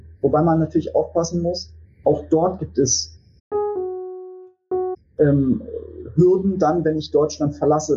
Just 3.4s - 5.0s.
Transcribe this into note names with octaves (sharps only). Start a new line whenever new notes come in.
G#4
F#4
F#4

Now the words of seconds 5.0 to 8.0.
ähm, Hürden dann, wenn ich Deutschland verlasse.